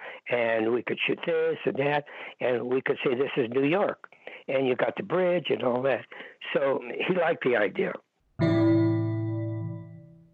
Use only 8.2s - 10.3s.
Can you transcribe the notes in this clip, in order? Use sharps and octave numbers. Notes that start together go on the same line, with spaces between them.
A2 C3 E3 E4 D5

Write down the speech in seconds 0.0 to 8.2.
and we could shoot this and that, and we could say this is New York, and you got the bridge and all that. So he liked the idea.